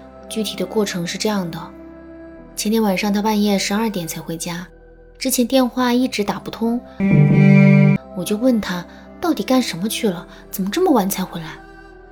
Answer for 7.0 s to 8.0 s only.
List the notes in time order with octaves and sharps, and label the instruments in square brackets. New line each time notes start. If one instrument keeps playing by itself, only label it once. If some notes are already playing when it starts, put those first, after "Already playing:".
Already playing: [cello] G3
[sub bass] D3
[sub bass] D3 [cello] G3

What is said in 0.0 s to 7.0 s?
具体的过程是这样的：前天晚上他半夜十二点才回家。”之前电话一直打不通，